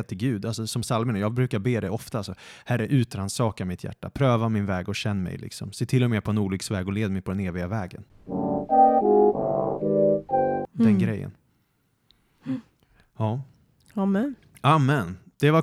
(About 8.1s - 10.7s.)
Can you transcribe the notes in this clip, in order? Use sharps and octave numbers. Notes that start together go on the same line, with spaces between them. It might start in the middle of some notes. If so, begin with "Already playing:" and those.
F#2 A2 D3 G3
A#3 C#4 B4 D5 D#5 G5
G#3 C4 D#4 F4 F#4 G#4
G1 C2 A2
D#3 G#3 G4 B4 D5
G1 C5 G5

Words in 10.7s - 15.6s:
Den Mm. grejen. Ja. Amen. Amen. Det var